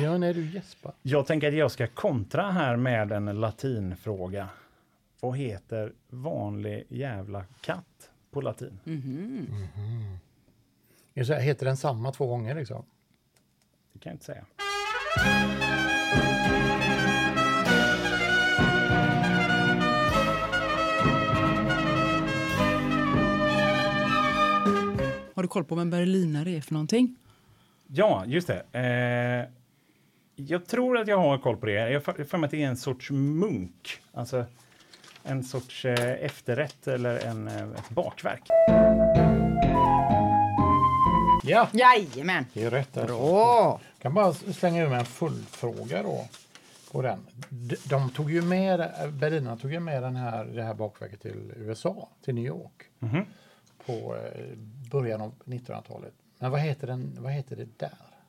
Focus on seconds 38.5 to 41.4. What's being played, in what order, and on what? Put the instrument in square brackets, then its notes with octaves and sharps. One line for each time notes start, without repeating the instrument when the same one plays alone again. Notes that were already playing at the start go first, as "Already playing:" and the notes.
Already playing: [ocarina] E5
[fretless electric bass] A1 A2 F3 A3
[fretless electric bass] C2 C3 E3 A3 [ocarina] F5
[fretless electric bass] F1 F2 C3
[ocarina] B5
G#5
F5
[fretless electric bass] G#2 G#3 C4 [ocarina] G#5
[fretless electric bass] F2 C3 G#3 D4 [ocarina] C6
[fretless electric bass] A1 A2 F3 [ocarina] B5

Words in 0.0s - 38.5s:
Ja, nej du gäspar. jag tänker att jag ska kontra här med en latinfråga. Vad heter vanlig jävla katt på latin? Är det så här, Heter den samma två gånger liksom? Det kan jag inte säga. Har du koll på vad en berlinare är för någonting? Ja, just det. Eh, jag tror att jag har koll på det. Jag har för mig att det är en sorts munk. Alltså en sorts eh, efterrätt eller en, eh, ett bakverk.